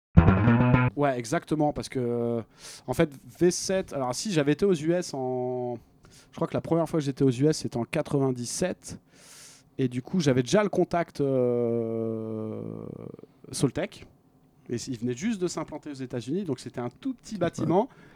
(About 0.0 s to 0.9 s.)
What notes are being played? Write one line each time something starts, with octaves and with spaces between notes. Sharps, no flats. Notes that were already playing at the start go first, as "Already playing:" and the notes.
E2 E3
F#2 F#3
G#2 G#3
A#2 A#3
B2 B3
B2